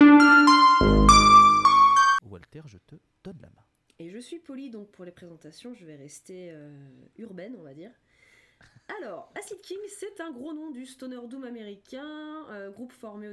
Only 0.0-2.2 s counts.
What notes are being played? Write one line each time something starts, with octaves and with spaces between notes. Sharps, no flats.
D4
F6
C6
G#1
D6
C#6
G6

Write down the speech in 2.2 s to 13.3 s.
Walter, je te donne la main. Et je suis polie, donc pour les présentations, je vais rester euh, urbaine, on va dire. Alors, Acid King, c'est un gros nom du stoner doom américain, euh, groupe formé au